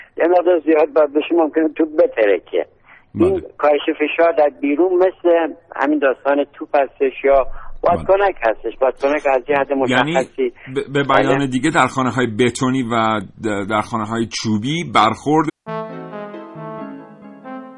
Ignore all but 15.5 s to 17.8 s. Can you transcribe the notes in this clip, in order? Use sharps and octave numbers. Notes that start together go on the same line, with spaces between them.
E3 A3
C4 D#4 F#4
G#3 C4
E4 A4 C5 D#5
D#3 A3
G#3 C#4
E3
G#3 C#4
A3 C4